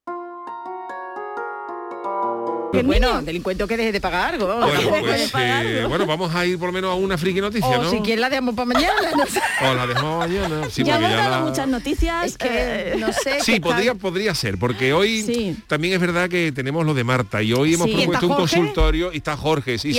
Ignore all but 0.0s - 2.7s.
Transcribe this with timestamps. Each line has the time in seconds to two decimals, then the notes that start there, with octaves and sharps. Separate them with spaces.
0.07 F4
0.47 A#5
0.65 F#4
0.89 C#5
1.16 G#4
1.37 A#4
1.68 F4
1.91 C#5
2.04 G3
2.22 A#2
2.47 E3